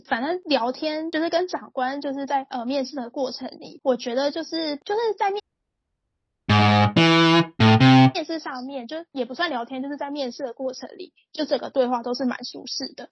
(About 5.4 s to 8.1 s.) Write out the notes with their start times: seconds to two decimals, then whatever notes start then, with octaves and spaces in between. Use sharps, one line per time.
6.49 G#2
6.97 E3
7.60 A2
7.81 C3